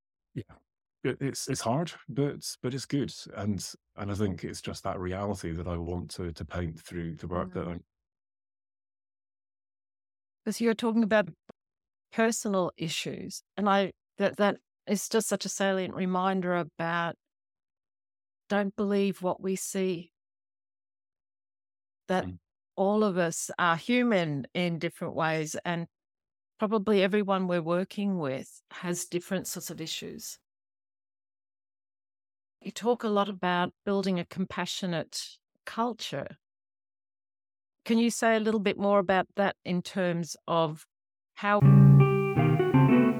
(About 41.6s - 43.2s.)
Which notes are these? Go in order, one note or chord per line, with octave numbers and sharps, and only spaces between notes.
C#3 G3
G4
B2 D#3 G4 F5
F#4
C#3 C4 A5
A3 B3 F#4 B4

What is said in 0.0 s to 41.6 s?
yeah, it, it's it's hard, but but it's good, and and I think it's just that reality that I want to to paint through the work mm. that I'm. Because you're talking about personal issues, and I that that is just such a salient reminder about don't believe what we see. That mm. all of us are human in different ways, and probably everyone we're working with has different sorts of issues. You talk a lot about building a compassionate culture. Can you say a little bit more about that in terms of how